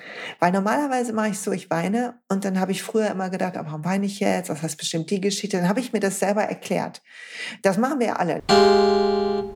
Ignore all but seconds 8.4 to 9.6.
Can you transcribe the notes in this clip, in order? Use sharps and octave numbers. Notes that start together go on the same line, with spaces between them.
G#3 F4 G4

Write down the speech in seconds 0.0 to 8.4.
Weil normalerweise mache ich so, ich weine und dann habe ich früher immer gedacht, aber warum weine ich jetzt? Das heißt bestimmt die Geschichte. Dann habe ich mir das selber erklärt. Das machen wir ja alle.